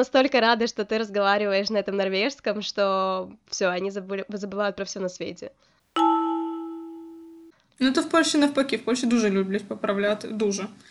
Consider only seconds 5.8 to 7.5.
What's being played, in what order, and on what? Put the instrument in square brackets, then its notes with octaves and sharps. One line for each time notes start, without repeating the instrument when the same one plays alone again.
[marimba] E4 G#5 A5